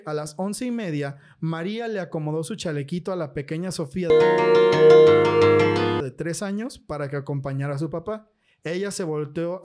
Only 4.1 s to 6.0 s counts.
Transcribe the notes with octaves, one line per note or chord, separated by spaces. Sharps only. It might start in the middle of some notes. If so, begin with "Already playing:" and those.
Already playing: D#3 B3 F4
F#3
A#3
F4
D#3
F4
G#2
A#3
G#2
F3
B3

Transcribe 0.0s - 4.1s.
a las once y media, María le acomodó su chalequito a la pequeña Sofía